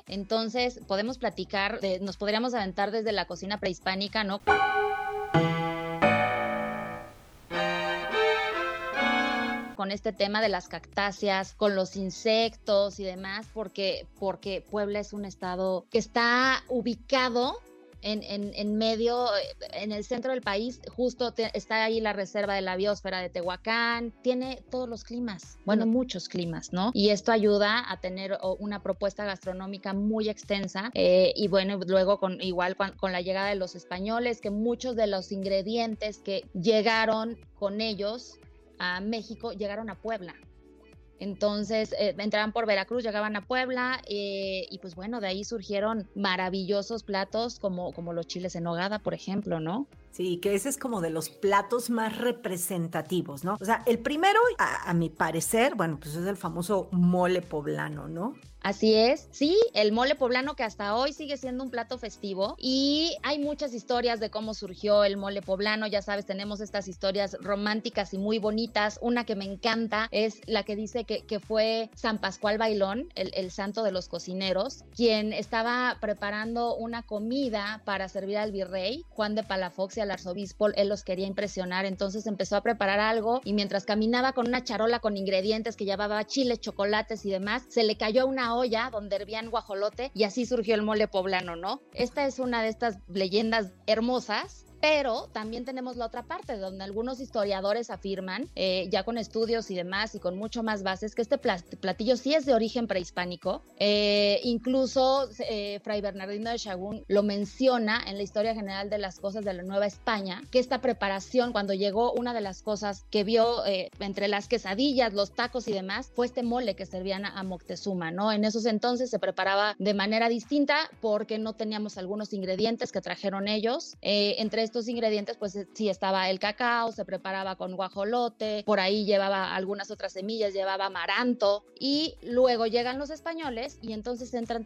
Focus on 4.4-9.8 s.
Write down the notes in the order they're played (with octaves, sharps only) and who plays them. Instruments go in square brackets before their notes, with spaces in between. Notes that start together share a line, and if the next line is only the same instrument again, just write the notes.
[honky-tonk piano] G#4 G5 C#6 F#6
E3
A1 D5 F#5 D#7
[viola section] F3 D#5 G5 A#5
A4 D#5 G5 A#5
F4 C5 E5
A#3 C4 D4 C#5 F#5 G#5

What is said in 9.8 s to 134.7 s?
Con este tema de las cactáceas, con los insectos y demás, porque, porque Puebla es un estado que está ubicado en, en, medio, en el centro del país, justo está ahí la reserva de la biosfera de Tehuacán, tiene todos los climas, bueno, muchos climas, ¿no? Y esto ayuda a tener una propuesta gastronómica muy extensa eh, y bueno, luego con igual con, con la llegada de los españoles, que muchos de los ingredientes que llegaron con ellos a México llegaron a Puebla. Entonces eh, entraban por Veracruz, llegaban a Puebla eh, y pues bueno, de ahí surgieron maravillosos platos como, como los chiles en nogada, por ejemplo, ¿no? Sí, que ese es como de los platos más representativos, ¿no? O sea, el primero, a, mi parecer, bueno, pues es el famoso mole poblano, ¿no? Así es, sí, el mole poblano que hasta hoy sigue siendo un plato festivo y hay muchas historias de cómo surgió el mole poblano, ya sabes, tenemos estas historias románticas y muy bonitas, una que me encanta es la que dice que, fue San Pascual Bailón, el, el santo de los cocineros, quien estaba preparando una comida para servir al virrey, Juan de Palafox y al arzobispo, él los quería impresionar, entonces empezó a preparar algo y mientras caminaba con una charola con ingredientes que llevaba chiles, chocolates y demás, se le cayó una olla donde hervían guajolote y así surgió el mole poblano, ¿no? Esta es una de estas leyendas hermosas pero también tenemos la otra parte, donde algunos historiadores afirman, eh, ya con estudios y demás y con mucho más bases, que este platillo sí es de origen prehispánico. Eh, incluso eh, Fray Bernardino de Chagún lo menciona en la historia general de las cosas de la Nueva España, que esta preparación, cuando llegó, una de las cosas que vio entre las quesadillas, los tacos y demás, fue este mole que servían a Moctezuma, ¿no? En esos entonces se preparaba de manera distinta porque no teníamos algunos ingredientes que trajeron ellos. entre estos estos ingredientes, pues eh, sí estaba el cacao, se preparaba con guajolote, por ahí llevaba algunas otras semillas, llevaba amaranto y luego llegan los españoles y entonces entran